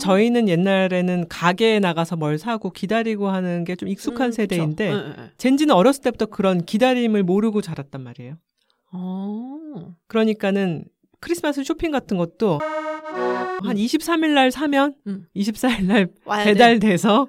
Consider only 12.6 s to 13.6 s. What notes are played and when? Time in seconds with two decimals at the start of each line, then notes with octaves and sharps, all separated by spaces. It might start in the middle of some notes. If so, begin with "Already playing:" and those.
Already playing: D#4
13.02 D#4
13.12 B2 F#3 B3 F#4